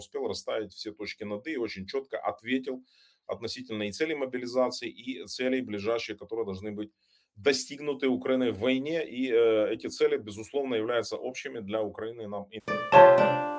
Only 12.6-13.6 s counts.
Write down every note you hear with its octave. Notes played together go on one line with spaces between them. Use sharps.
D5
C3 F4 G4 C#5 A5
D4